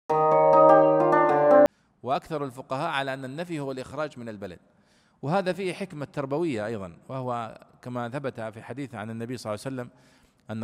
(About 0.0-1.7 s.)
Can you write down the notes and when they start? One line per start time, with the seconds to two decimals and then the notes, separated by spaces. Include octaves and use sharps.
0.09 D#3
0.31 C#5
0.53 D#4
0.69 G4
1.00 F4
1.12 D4
1.29 D3
1.51 C4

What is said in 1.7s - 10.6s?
وأكثر الفقهاء على أن النفي هو الإخراج من البلد. وهذا فيه حكمة تربوية أيضا وهو كما ثبت في حديث عن النبي صلى الله عليه وسلم أن